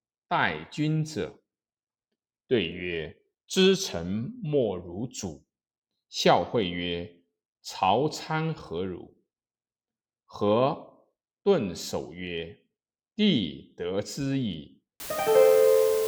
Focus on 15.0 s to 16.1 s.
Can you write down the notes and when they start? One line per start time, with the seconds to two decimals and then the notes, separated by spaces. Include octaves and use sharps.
15.10 D#5
15.18 G5
15.27 A4
15.35 C5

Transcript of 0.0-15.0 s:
代君者？”对曰：“知臣莫如主。”孝惠曰：“曹参何如？”何顿首曰。帝得之矣，